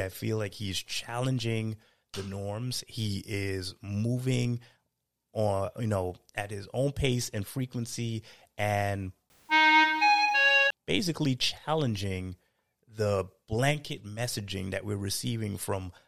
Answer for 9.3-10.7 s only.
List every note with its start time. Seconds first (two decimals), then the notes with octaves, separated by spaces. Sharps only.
9.50 D#4
10.01 G#5
10.34 C#5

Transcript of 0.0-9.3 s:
I feel like he's challenging the norms. He is moving on, you know, at his own pace and frequency and